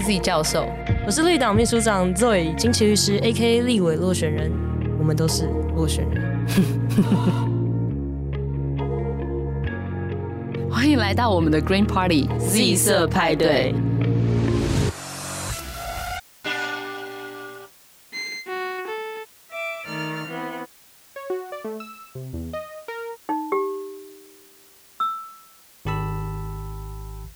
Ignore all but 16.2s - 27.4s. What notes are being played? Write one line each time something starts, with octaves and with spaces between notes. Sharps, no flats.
A#2 D4 G4
C7
F#4
A4
E5 D6
D#3 A3 D5 F6
E3 B3 C4
C#5
F#4
D5
A3
E6
C3
E2
D#5
A#4
D#4
G4
E6
G#1 D#3 G4 A5 B5 E6